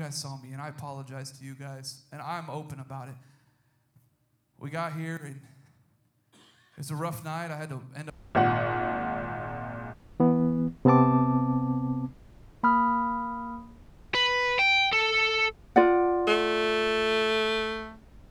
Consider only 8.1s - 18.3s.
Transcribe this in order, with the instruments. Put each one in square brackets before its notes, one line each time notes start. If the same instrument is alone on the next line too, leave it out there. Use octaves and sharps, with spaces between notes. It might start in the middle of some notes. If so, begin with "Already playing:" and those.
[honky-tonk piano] G#1 A#2 F#5
[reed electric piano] E3 B3
C3 B3 C4 A5 D6
[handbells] A#3 B5 D#6 F6
[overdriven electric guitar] B4
G5
A4
[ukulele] F4 D5 F#5
[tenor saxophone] A3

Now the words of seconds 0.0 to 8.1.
guys saw me, and I apologize to you guys, and I'm open about it we got here and it was a rough night. I had to end